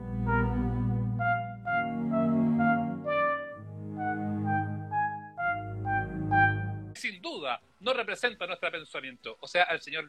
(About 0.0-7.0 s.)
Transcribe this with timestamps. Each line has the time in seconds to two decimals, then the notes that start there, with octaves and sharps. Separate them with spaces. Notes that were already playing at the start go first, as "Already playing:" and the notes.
Already playing: A#1 A#2 G3 B3
0.27 A#4
1.19 F5
1.66 F#2 D#3 F#3 A#3 C#4 F5
2.12 E5
2.59 F5
3.05 D5
3.52 G#2 D#3 G#3
3.99 F#5
4.46 G5
4.92 G#5
5.38 G#1 G#2 D#3 F#3 F5
5.85 G5
6.31 G5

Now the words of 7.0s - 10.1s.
sin duda no representa nuestro pensamiento. O sea, al señor